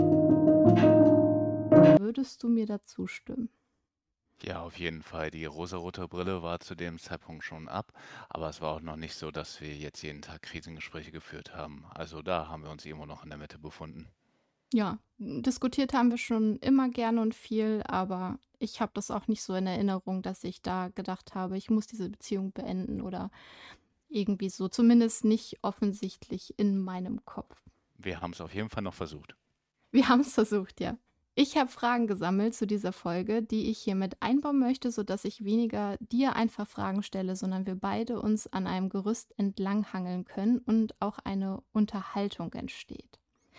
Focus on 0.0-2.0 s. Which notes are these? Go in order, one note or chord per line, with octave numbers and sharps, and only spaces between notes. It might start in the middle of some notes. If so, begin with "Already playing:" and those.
Already playing: G2 D#3 D#4 F4 D#5
D#4
D#4
D#4
A2 F3 F4
D#4
D4
D3 F3 D#4